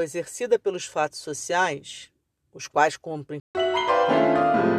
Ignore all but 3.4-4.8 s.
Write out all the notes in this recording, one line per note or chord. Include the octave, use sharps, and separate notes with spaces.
F#4 E5 F#7
A#5 B5 C7 G7
B4 C5 D5 F5 G5 C6
D#3 A3 C#4 D4 E4 F4
D5 F5 D#6
A2 C3 F3 G#3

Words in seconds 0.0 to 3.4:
exercida pelos fatos sociais, os quais cumprem